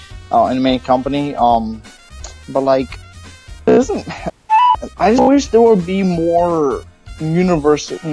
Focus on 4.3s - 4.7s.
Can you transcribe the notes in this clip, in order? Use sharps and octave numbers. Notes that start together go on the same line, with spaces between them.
A5
B5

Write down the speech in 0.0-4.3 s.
uh, and main company. Um, but like, it isn't.